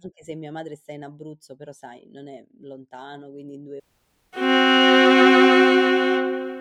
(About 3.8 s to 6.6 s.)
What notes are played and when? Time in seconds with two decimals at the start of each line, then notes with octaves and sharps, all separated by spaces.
4.37 C4 F#4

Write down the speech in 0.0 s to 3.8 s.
anche se mia madre sta in Abruzzo, però sai non è lontano, quindi in 2